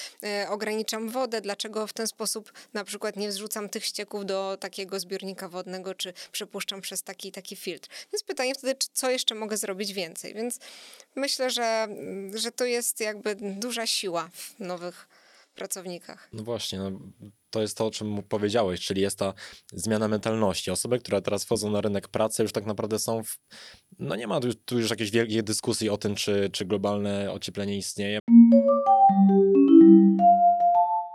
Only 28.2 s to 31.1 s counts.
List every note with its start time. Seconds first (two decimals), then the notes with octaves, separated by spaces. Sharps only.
28.28 A#3
28.52 C#5
28.68 D6
28.86 G5
29.09 G3
29.29 G4
29.55 C#4
29.68 E4
29.81 G3
30.19 F5
30.60 F5
30.75 A5